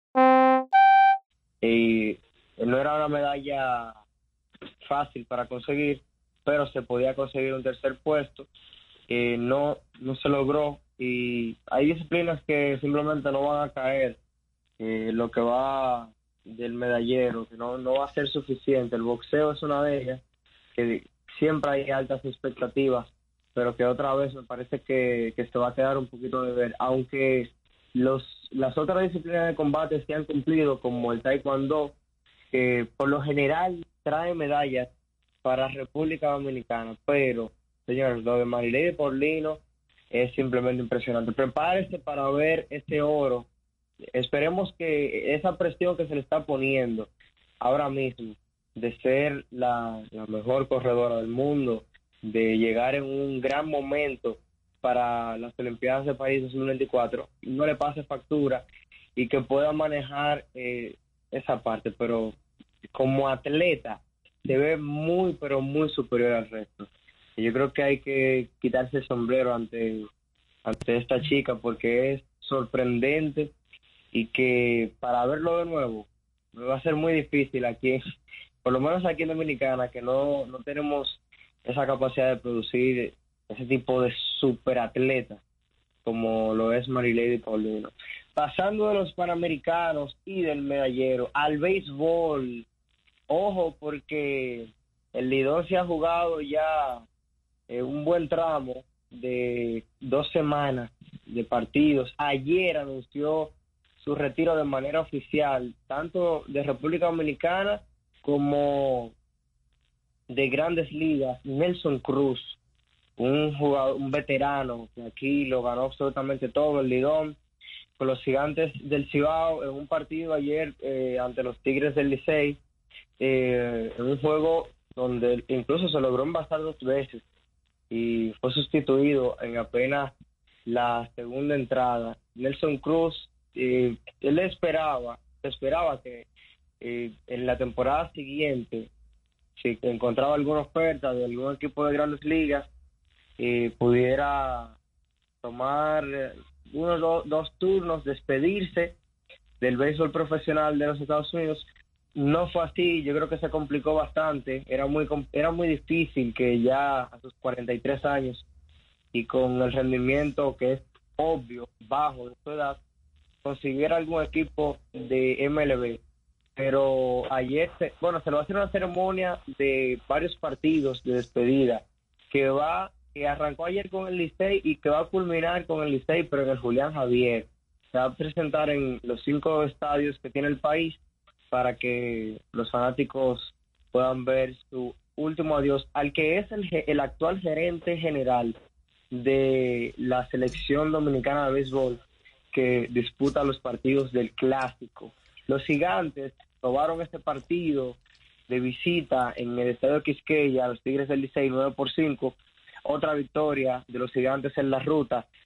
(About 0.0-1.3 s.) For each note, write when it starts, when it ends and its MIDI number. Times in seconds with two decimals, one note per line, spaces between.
0.16 0.60 60
0.73 1.12 79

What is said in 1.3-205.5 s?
Y eh, no era una medalla fácil para conseguir, pero se podía conseguir un tercer puesto. Eh, no, no se logró y hay disciplinas que simplemente no van a caer. Lo que va del medallero, que no, no va a ser suficiente. El boxeo es una de ellas, que siempre hay altas expectativas, pero que otra vez me parece que, que se va a quedar un poquito de ver, aunque los las otras disciplinas de combate se han cumplido, como el taekwondo, que por lo general trae medallas para República Dominicana, pero, señores, lo de Marilady Porlino es simplemente impresionante. Prepárese para ver este oro. Esperemos que esa presión que se le está poniendo ahora mismo de ser la, la mejor corredora del mundo, de llegar en un gran momento para las Olimpiadas de París 2024 no le pase factura y que pueda manejar eh, esa parte, pero como atleta se ve muy, pero muy superior al resto. Y yo creo que hay que quitarse el sombrero ante, ante esta chica porque es sorprendente y que para verlo de nuevo me va a ser muy difícil aquí, por lo menos aquí en Dominicana, que no, no tenemos esa capacidad de producir ese tipo de superatletas como lo es Marilady Paulino. Pasando de los Panamericanos y del medallero al béisbol, ojo porque el Lidón se ha jugado ya eh, un buen tramo de dos semanas de partidos. Ayer anunció su retiro de manera oficial, tanto de República Dominicana como de grandes ligas, Nelson Cruz, un jugador, un veterano que aquí lo ganó absolutamente todo el Lidón con los gigantes del Cibao en un partido ayer eh, ante los Tigres del Licey, eh, en un juego donde incluso se logró envasar dos veces y fue sustituido en apenas la segunda entrada. Nelson Cruz, eh, él esperaba, esperaba que eh, en la temporada siguiente, si encontraba alguna oferta de algún equipo de grandes ligas, eh, pudiera tomar eh, uno o dos turnos, despedirse del béisbol profesional de los Estados Unidos. No fue así, yo creo que se complicó bastante, era muy, era muy difícil que ya a sus 43 años y con el rendimiento que es obvio, bajo de su edad, consiguiera algún equipo de MLB. Pero ayer, se- bueno, se le va a hacer una ceremonia de varios partidos de despedida que va, que arrancó ayer con el Licey y que va a culminar con el Licey, pero en el Julián Javier. Se va a presentar en los cinco estadios que tiene el país para que los fanáticos puedan ver su último adiós al que es el, el actual gerente general de la selección dominicana de béisbol que disputa los partidos del clásico. Los gigantes tomaron este partido de visita en el estadio Quisqueya a los Tigres del Licey 9 por 5. Otra victoria de los gigantes en la ruta.